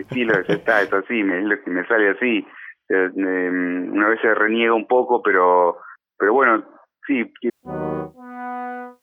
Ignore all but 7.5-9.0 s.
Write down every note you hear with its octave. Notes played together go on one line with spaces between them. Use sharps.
D#2 D#3 F#3 B3
B3